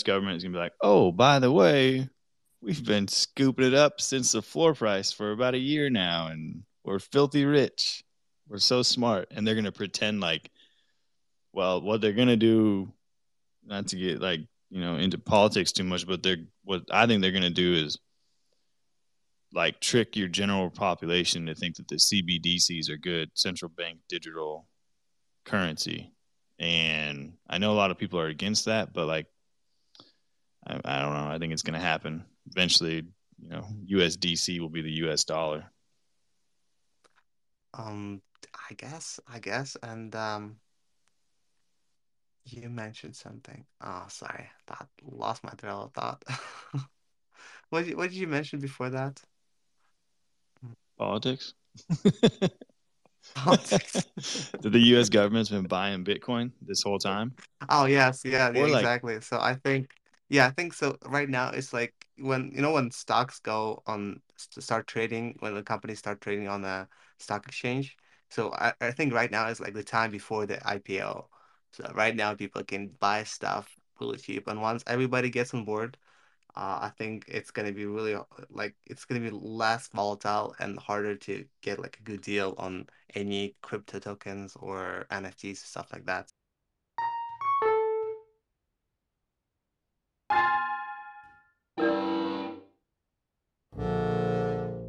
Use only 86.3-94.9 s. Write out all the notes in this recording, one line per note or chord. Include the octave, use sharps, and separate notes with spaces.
A#5
C#6
A4
G#5 C6 F6 A6
G2 C#4 E4 A#4 D5 G5
A#1 D3